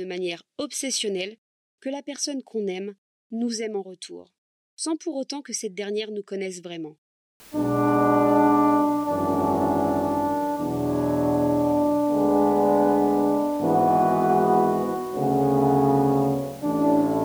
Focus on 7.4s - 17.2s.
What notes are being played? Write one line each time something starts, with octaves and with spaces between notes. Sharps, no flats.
B1 B2 G#3 D4
G#1 F#2 E3 D4
D4
E2 B2 F#3 D4
D2 D3 G#3 B3
G#1 G#2 E3 B3 F#4
D2 C#3 F#3 B3
A1 A2 E3 D4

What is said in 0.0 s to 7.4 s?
manière obsessionnelle que la personne qu'on aime nous aime en retour, sans pour autant que cette dernière nous connaisse vraiment.